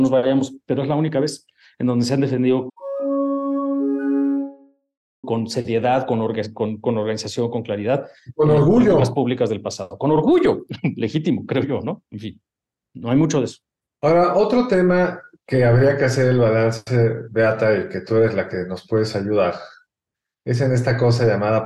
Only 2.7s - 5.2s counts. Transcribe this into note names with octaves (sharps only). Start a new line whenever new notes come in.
A#5
C#5 C#6
D#6
C#4
C#6
C#5
C#4
C#4
G#4
C#4 F#6